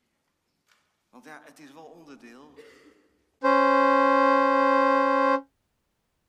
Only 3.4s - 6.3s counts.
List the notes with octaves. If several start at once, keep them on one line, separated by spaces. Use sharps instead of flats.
C#4 C5